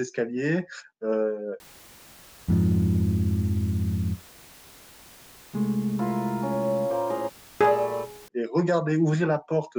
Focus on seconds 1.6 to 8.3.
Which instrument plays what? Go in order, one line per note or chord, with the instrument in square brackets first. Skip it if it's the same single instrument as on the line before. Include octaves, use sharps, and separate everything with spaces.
[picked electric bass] F2 G#2 F3
[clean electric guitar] C2 G#3 A3
[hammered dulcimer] E4 F4 A#4
C#4
A#2 A#3 C5
A2 G#4 A#5
[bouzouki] A#2 G3 A3 [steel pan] G#4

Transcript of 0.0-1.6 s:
escaliers, euh,